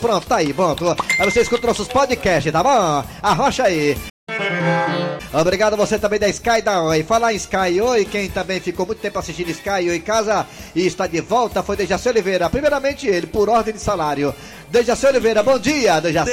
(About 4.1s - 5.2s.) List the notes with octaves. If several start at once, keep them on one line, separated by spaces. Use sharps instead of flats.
A3
G3
F3
C3 E3
D3 F3